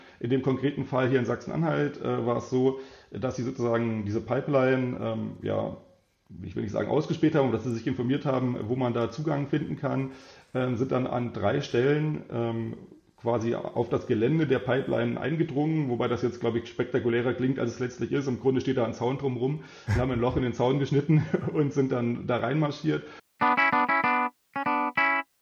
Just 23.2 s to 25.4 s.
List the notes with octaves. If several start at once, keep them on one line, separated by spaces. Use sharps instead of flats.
B3 D4
C#4 E4
B3 D4
C#4 E4
B3 D4
C#4
B3 D4
C#4 E4